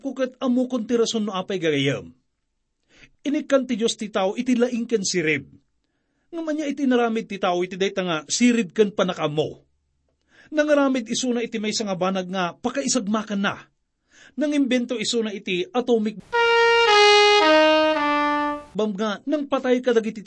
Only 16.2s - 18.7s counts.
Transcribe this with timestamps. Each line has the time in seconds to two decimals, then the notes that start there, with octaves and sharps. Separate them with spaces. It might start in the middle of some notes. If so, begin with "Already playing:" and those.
16.34 A#4
16.87 G#4
17.41 D#4
17.95 D4